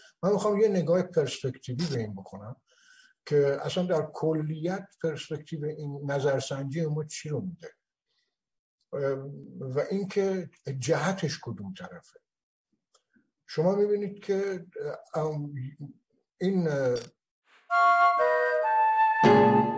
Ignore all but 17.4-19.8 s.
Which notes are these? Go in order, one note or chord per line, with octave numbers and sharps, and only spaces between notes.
F5 C#6 F6
B4 D#5 G6
A5
C#2 A#2 G#4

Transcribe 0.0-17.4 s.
من می‌خوام یه نگاه پرسپکتیوی به این بکنم که اصلا در کلیت پرسپکتیو این نظرسنجی ما چی رو میده؟ و اینکه جهتش کدوم طرفه. شما می‌بینید که این